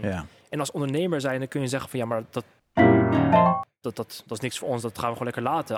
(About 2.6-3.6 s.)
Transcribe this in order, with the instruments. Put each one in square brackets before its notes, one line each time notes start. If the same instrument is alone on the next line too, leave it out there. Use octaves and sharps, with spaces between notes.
[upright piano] F#2 A#2 G3 [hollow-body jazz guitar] C4 E4 [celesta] E5 F5 B6
[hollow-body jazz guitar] D#3 C#4 D#4
[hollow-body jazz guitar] F3 C5 C6 [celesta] D#5 E5 A5
[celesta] G5 C#6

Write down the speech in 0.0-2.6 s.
Ja. En als ondernemer zijn, dan kun je zeggen van ja, maar dat,